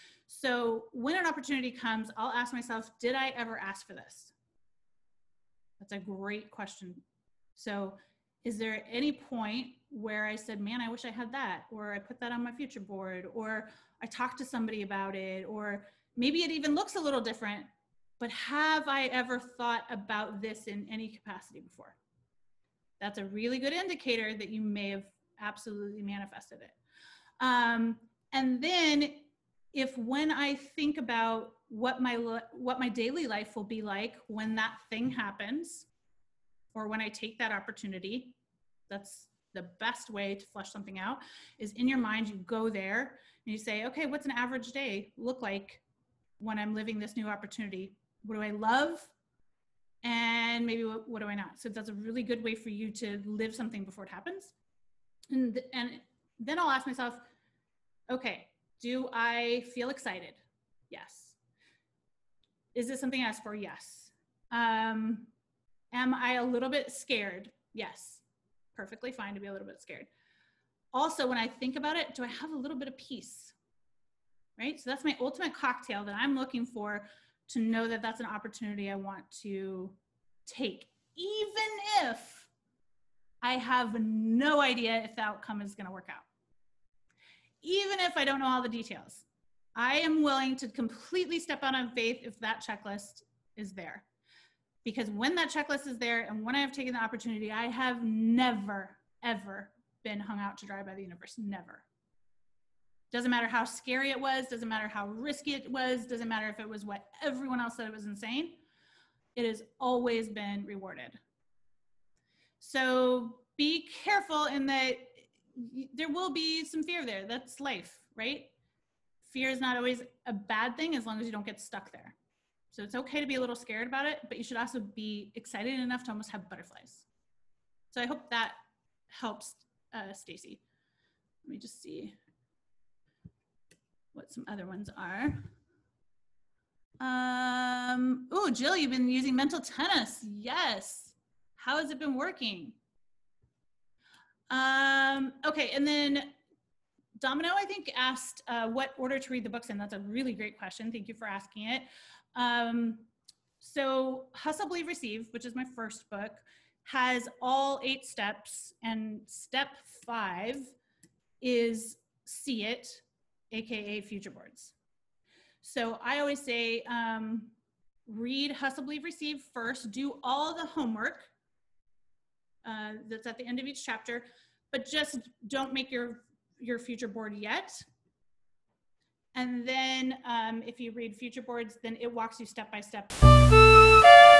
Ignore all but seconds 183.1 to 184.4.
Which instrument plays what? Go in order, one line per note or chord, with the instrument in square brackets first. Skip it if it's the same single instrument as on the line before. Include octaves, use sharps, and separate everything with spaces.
[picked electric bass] B1 B2 [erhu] D5
[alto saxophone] A4 [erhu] E6
[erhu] D5 [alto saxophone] F5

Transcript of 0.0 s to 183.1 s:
so when an opportunity comes i'll ask myself did i ever ask for this that's a great question so is there any point where i said man i wish i had that or i put that on my future board or i talked to somebody about it or maybe it even looks a little different but have I ever thought about this in any capacity before? That's a really good indicator that you may have absolutely manifested it. Um, and then if when I think about what my what my daily life will be like when that thing happens or when I take that opportunity, that's the best way to flush something out is in your mind you go there and you say, "Okay, what's an average day look like when I'm living this new opportunity? What do I love? And maybe what, what do I not?" So that's a really good way for you to live something before it happens. And and then I'll ask myself, "Okay, do I feel excited? Yes. Is this something I asked for? Yes. Um, am I a little bit scared? Yes. Perfectly fine to be a little bit scared. Also, when I think about it, do I have a little bit of peace? Right? So that's my ultimate cocktail that I'm looking for to know that that's an opportunity I want to take, even if I have no idea if the outcome is going to work out even if I don't know all the details. I am willing to completely step out on faith if that checklist is there. Because when that checklist is there and when I have taken the opportunity, I have never, ever been hung out to dry by the universe. Never. Doesn't matter how scary it was, doesn't matter how risky it was, doesn't matter if it was what everyone else said it was insane. It has always been rewarded. So be careful in that there will be some fear there. That's life, right? Fear is not always a bad thing as long as you don't get stuck there. So it's okay to be a little scared about it, but you should also be excited enough to almost have butterflies. So I hope that helps uh, Stacy. Let me just see what some other ones are. Um, oh, Jill, you've been using mental tennis. Yes. How has it been working? Um, okay, and then Domino, I think, asked uh, what order to read the books in. That's a really great question. Thank you for asking it. Um, so, Hustle, Believe, Receive, which is my first book, has all eight steps, and step five is see it, aka future boards. So, I always say um, read Hustle, Believe, Receive first, do all the homework uh, that's at the end of each chapter, but just don't make your, your future board yet. And then um, if you read future boards, then it walks you step by step